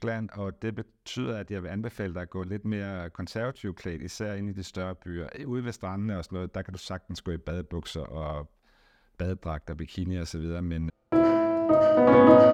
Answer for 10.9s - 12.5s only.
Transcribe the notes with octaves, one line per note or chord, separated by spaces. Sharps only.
E4
D#4
B3
C#4
B3
D#4